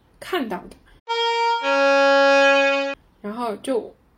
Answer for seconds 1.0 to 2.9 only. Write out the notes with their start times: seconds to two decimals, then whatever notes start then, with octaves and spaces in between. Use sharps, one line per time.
1.10 A#4
1.64 C#4